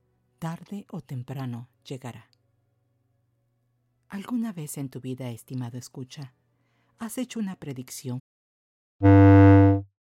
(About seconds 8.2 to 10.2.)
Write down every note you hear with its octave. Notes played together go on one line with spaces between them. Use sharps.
G2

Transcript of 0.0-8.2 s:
tarde o temprano llegará. ¿Alguna vez en tu vida, estimado escucha, has hecho una predicción